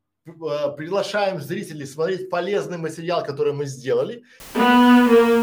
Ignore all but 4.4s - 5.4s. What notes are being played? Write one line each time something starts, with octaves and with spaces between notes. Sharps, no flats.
B3
A#3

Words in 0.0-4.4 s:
Э, приглашаем зрителей смотреть полезный материал, который мы сделали,